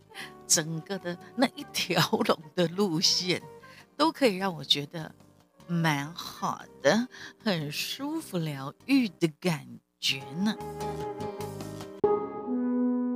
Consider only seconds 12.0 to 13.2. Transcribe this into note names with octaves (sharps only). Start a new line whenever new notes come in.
G#4
B3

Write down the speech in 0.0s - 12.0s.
整个的那一条龙的路线，都可以让我觉得。蛮好的，很舒服、疗愈的感觉呢。